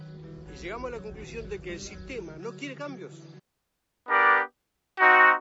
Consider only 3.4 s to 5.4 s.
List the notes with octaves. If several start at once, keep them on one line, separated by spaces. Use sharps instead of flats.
B3 D4 G4 A#4 D5
C4 D#4 F#4